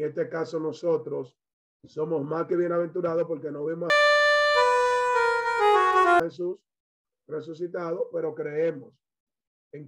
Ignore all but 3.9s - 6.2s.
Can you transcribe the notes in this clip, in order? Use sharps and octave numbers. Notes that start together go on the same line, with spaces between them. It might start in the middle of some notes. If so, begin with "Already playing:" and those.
Already playing: D5
B4
A#4
A#4
G#4
F#4
F#4
F4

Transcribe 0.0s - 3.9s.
este caso nosotros somos más que bienaventurados porque no vemos